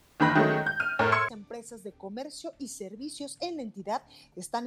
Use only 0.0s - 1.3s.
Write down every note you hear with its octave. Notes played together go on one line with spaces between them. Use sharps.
F#1 D#3 E3 B5 F#6 A#6
D#3 F#3 G#3 A3 C#4
G6
F6 D#7
A2 A#4 F6
C6 E6 G#6 C#7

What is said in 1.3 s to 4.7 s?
empresas de comercio y servicios en la entidad están